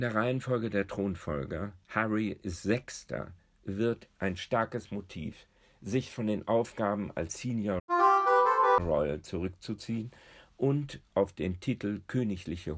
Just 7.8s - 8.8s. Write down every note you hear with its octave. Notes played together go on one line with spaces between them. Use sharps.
F4
G4
G4 B4
A4 C5
G4 B4